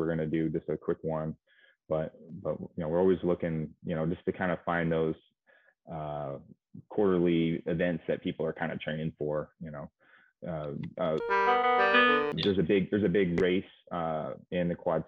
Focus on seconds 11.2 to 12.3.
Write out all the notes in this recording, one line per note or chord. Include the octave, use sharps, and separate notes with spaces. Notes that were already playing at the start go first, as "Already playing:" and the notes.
Already playing: A#4
G3
B3
B3
G3
B3
D3